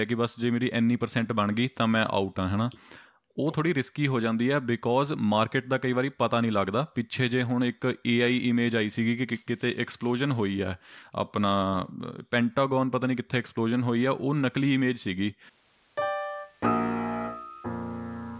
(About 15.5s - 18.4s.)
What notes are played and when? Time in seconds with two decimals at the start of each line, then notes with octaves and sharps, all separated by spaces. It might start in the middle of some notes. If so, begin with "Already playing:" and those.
15.97 D5 G5
16.62 A#1 A#3 F#4 D#6 E6
17.64 F2 A#2